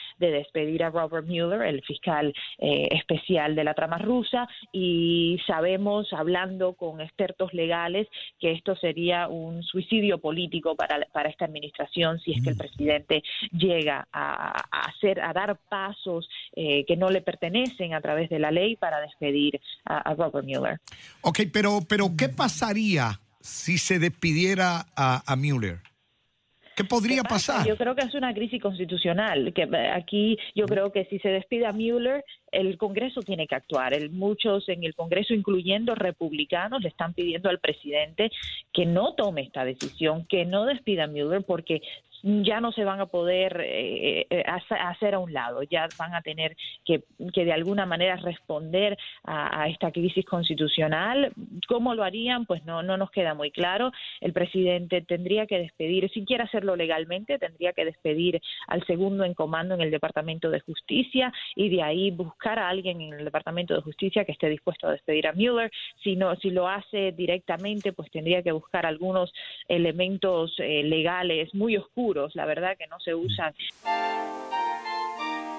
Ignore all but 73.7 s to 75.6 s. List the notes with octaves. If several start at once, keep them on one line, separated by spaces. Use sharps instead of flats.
A3 C4 D#4 G4 F5 A5
A#3 F4 A4 G5 A#5
A5 C6
A#3 D#4 G4 A#5 D6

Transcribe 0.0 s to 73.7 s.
de despedir a Robert Mueller, el fiscal eh, especial de la trama rusa, y sabemos, hablando con expertos legales, que esto sería un suicidio político para, para esta administración si es que el presidente llega a, a hacer, a dar pasos eh, que no le pertenecen a través de la ley para despedir a, a Robert Mueller. Ok, pero, pero ¿qué pasaría si se despidiera a, a Mueller? ¿Qué podría ¿Qué pasa? pasar? Yo creo que es una crisis constitucional. Que eh, aquí yo creo que si se despide a Mueller, el Congreso tiene que actuar. El- muchos en el Congreso, incluyendo republicanos, le están pidiendo al presidente que no tome esta decisión, que no despida a Mueller, porque ya no se van a poder eh, eh, hace- hacer a un lado, ya van a tener que, que de alguna manera responder a, a esta crisis constitucional. ¿Cómo lo harían? Pues no, no nos queda muy claro. El presidente tendría que despedir, si quiere hacerlo legalmente, tendría que despedir al segundo en comando en el Departamento de Justicia y de ahí buscar a alguien en el Departamento de Justicia que esté dispuesto a despedir a Mueller. Si no, si lo hace directamente, pues tendría que buscar algunos elementos eh, legales muy oscuros, la verdad que no se usan,